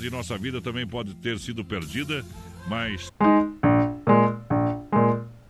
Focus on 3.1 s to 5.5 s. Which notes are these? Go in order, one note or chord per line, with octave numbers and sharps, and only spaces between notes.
G#3 D#4
A#1
A#2 G#3
A#1
A#2 G#3